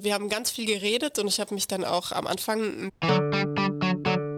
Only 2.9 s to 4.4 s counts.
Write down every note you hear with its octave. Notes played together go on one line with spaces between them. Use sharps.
E3
D3 F#3
G3
G3
F#3
D3 F#3